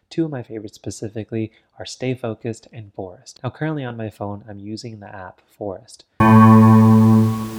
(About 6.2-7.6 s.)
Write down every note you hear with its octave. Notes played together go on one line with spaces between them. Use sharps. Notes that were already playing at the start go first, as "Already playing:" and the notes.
Already playing: A2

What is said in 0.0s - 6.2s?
Two of my favorites specifically are Stay Focused and Forest. Now, currently on my phone, I'm using the app Forest.